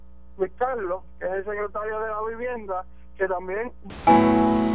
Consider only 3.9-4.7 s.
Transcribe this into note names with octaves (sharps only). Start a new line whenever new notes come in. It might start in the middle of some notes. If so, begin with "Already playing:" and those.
A2 F#3 B3 E4 G#5